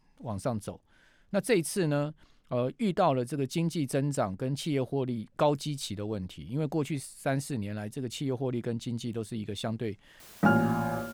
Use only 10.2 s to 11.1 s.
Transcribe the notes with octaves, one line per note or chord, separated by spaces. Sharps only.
A1 A#2 G#5 F6